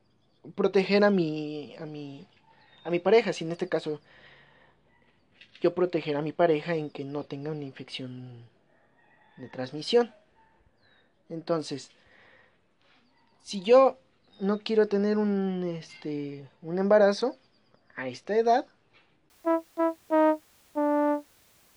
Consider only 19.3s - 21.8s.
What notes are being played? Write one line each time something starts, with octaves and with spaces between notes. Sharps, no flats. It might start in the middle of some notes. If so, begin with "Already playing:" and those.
E4
E4
D#4
D4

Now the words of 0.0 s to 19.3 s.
Proteger a mi, a mi, a mi pareja, si en este caso yo proteger a mi pareja en que no tenga una infección de transmisión. Entonces, si yo no quiero tener un, este, un embarazo a esta edad,